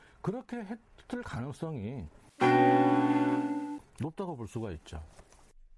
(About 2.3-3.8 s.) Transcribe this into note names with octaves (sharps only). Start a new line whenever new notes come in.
B2 A#3 C#4 D4 B4 G5 A#6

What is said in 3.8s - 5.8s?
높다고 볼 수가 있죠.